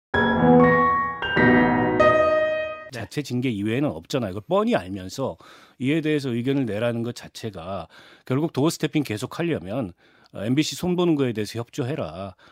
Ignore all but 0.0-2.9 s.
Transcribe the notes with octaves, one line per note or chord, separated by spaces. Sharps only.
F#1 G#6
E3 B3
C#6 A#6
G6 F7
A1 B2 D#4 A#6 B6
D#5